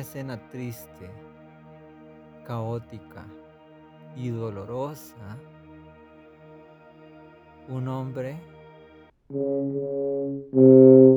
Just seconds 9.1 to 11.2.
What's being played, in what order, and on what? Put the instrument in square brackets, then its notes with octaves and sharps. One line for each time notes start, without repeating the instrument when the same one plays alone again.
[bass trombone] C#3
C#3
C3